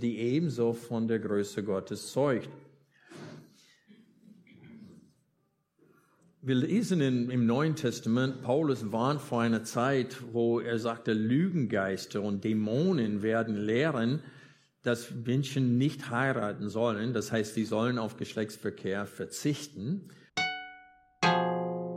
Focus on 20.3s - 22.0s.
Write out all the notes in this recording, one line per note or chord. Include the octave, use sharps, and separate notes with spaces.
F#5
B2 F3 G#4